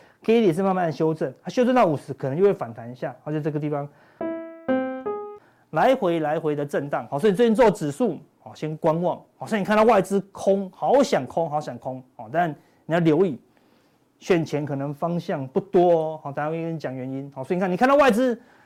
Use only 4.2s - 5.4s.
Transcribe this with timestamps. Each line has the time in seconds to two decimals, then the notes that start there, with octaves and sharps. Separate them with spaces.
4.21 E4
4.68 C4
5.06 G#4